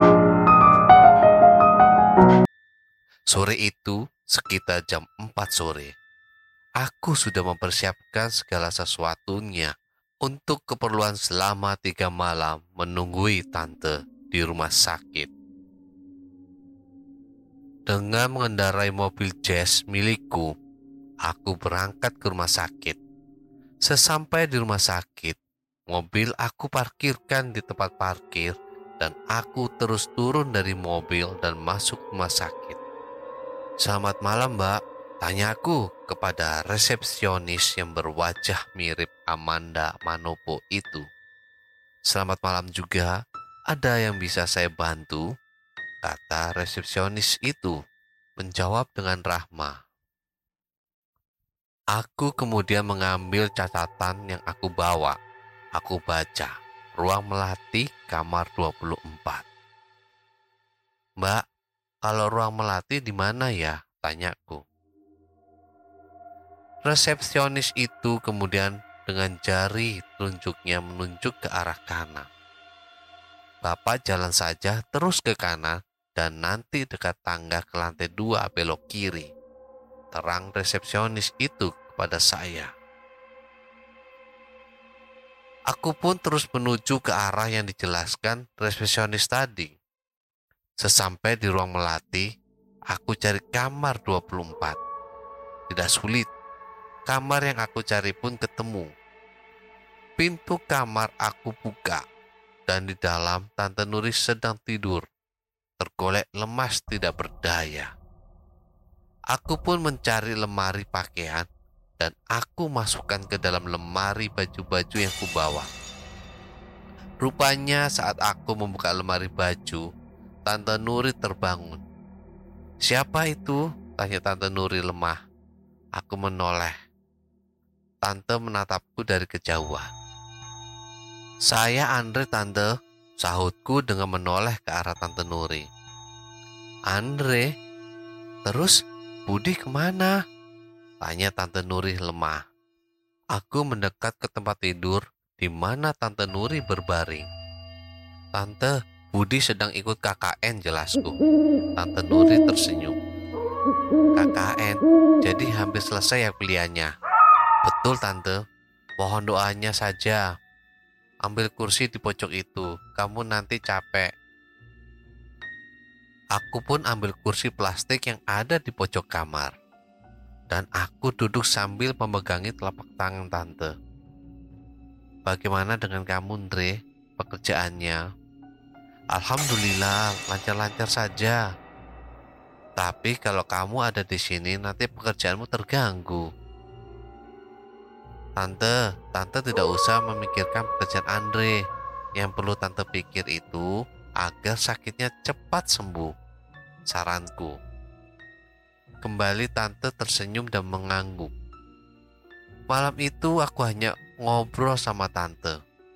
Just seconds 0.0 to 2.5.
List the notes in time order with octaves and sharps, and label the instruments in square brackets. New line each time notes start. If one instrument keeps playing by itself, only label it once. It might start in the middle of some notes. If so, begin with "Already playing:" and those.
Already playing: [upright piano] A#1 G#2 F3 G#3 D4 [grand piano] D6
[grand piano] D#6
D6
F#5
F5
D#5
F5
D#6
F#5
G#5
[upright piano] B1 B2 F#3 [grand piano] A#5